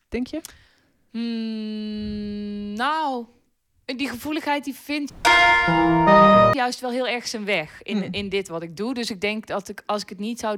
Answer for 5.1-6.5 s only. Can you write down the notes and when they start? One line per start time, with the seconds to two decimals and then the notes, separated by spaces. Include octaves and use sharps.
5.25 F4 A#4 F5
5.67 E3
6.07 G3 D#5
6.34 A#2